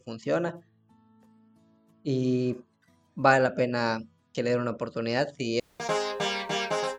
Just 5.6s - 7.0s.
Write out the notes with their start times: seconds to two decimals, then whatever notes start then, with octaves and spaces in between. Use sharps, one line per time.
5.80 A#3
5.89 G#3 C4
6.20 G3 A#3
6.49 G3 A#3
6.70 G#3 C4
6.83 C4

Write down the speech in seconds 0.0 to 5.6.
funciona. Y vale la pena que le den una oportunidad si